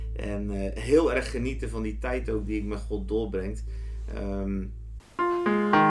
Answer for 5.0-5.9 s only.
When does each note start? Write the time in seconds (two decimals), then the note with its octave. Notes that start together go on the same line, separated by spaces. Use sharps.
5.19 F4
5.46 G#3
5.73 D#3